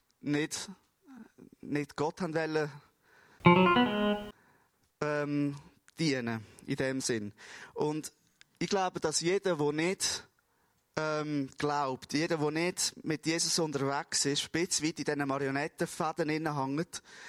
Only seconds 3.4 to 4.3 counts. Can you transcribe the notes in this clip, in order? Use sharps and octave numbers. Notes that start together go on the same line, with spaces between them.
F3
F#3
F4
B3
G#3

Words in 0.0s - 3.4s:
nicht, nicht Gott haben wollen,